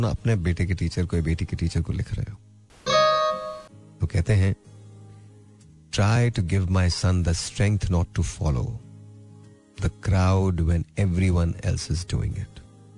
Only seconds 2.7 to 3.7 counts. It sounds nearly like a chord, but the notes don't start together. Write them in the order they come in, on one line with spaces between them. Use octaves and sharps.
C5 C#5 D#5